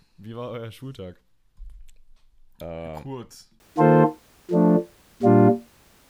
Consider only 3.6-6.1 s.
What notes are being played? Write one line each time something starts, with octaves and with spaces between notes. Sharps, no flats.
D#3 A#3 F4 A4 C5
F3 A3 D4
A#2 G3 D4 F4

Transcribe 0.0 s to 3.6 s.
Wie war euer Schultag? Äh, Kurz.